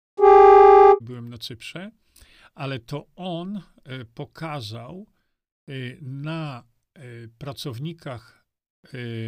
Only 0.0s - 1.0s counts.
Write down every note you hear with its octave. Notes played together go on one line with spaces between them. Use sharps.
G4 G#4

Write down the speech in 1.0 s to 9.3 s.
byłem na Cyprze, ale to on pokazał na pracownikach